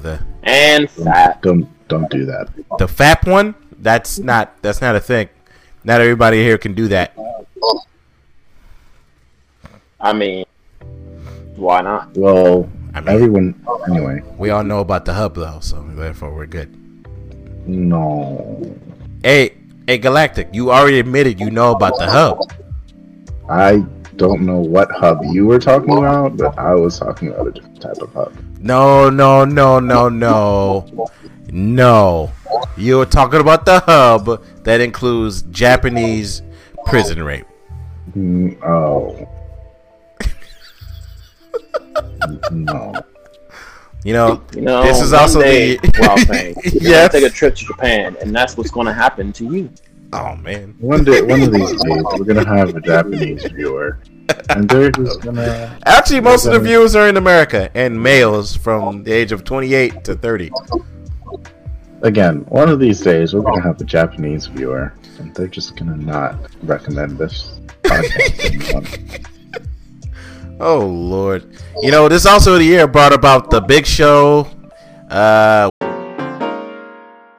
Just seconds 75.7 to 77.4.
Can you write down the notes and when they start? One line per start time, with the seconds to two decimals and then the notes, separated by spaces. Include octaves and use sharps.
75.81 F3 F#3 A3 B3 C#4 G4
76.18 D3 F3 C4
76.40 G#3 A#3 C#4 D#4 F4 A#4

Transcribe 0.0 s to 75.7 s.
a And fat. Don't don't do that. the FAP one. That's not. That's not a thing. Not everybody here can do that. I mean, why not? Well, I mean, everyone. Anyway, we all know about the hub though, so therefore we're good. no. Hey, hey, Galactic, you already admitted you know about the hub. I don't know what hub you were talking about, but I was talking about a different type of hub. No, no, no, no, no, no. You were talking about the hub that includes Japanese prison rape. Mm, oh. No. You know, You know, This is also day, the- well, thing. You're Yes. take a trip to Japan, and that's what's going to happen to you. oh man, One day, one of these days, we're gonna have a Japanese viewer, and they're just gonna. actually, most of the viewers are in America and males from the age of 28 to 30. Again, one of these days, we're gonna have a Japanese viewer, and they're just gonna not recommend this podcast to anyone. Oh Lord. You know, this also the year brought about the big show. Uh